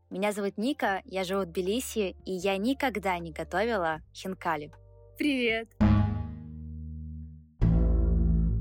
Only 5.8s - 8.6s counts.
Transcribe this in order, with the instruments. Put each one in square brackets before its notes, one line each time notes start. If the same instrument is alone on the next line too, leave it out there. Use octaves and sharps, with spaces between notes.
[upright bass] D2 G#2
D#2
[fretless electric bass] A1 [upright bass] D#2 E3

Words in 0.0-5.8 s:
Меня зовут Ника, я живу в Тбилиси, и я никогда не готовила хинкали. Привет!